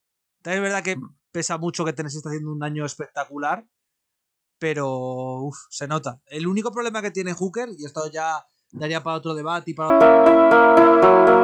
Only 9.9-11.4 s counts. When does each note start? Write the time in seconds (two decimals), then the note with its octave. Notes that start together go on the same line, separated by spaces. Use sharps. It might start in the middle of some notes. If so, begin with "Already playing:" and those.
Already playing: C#4 E4
10.00 A#3 E5
10.26 E4 E5
10.51 A#3
10.77 E4
11.02 F#3
11.27 A#3